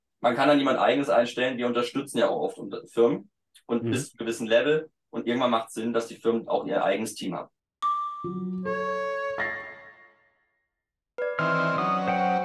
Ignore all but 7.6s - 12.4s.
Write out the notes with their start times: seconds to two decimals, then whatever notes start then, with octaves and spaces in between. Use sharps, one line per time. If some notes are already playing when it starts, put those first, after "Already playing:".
7.82 D6
8.24 F#3
8.65 A4 C#5
9.38 A6 A#6 C7
11.18 B4 D5
11.39 D#3 E3 C4 F6
11.78 F#3 C#4 D#6
12.08 C5 F#5 G5